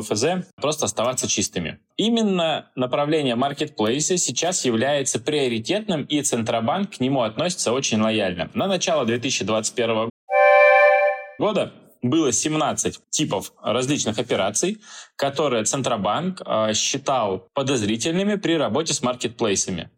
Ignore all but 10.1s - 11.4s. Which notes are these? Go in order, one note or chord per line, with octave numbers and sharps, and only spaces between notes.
C5 D5 G5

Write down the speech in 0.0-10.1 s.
ФЗ просто оставаться чистыми. Именно направление маркетплейса сейчас является приоритетным, и Центробанк к нему относится очень лояльно. На начало 2021